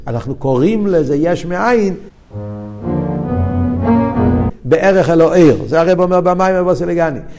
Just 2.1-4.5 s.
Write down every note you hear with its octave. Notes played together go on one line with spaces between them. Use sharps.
G#2
D#2 D3 F3 A#3
F1 F#2 B3
A#1 A#3 C#4
F1 A#1 G#3 A#3 B3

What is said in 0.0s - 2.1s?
אנחנו קוראים לזה יש מאין